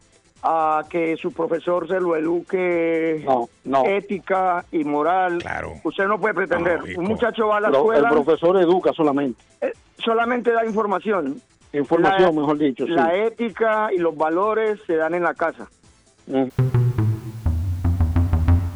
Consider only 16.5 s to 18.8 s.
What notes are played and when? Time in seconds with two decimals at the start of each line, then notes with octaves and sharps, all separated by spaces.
16.59 C3
16.74 B2
16.98 A2
17.46 E2
17.63 G2
17.68 F2
17.84 F2
18.00 E2
18.16 F2
18.33 E2
18.48 F2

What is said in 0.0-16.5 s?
a que su profesor se lo eduque ética y moral. Usted no puede pretender. Un muchacho va a la escuela, el profesor educa solamente. eh, solamente da información. Información, La- mejor dicho. sí. La ética y los valores se dan en la casa.